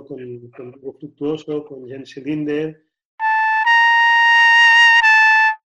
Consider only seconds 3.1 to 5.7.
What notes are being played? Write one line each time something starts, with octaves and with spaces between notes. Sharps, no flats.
A5
A#5
A5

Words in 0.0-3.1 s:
Con, con Fructuoso, con Jens Linder,